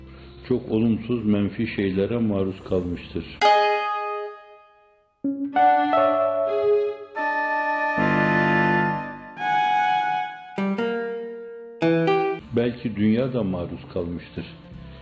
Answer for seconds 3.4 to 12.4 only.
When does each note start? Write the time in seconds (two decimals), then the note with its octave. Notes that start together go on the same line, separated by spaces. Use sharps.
3.41 G#4 D#5
5.24 C#4
5.56 D4 F#5
5.93 C#5 E5
6.46 G#4
7.16 D4 D#5 A5
7.97 G1 E3 F4
9.38 F#5 G#5
10.58 G3
10.78 A#3
11.82 E3
12.07 G4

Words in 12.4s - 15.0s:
Belki dünya da maruz kalmıştır.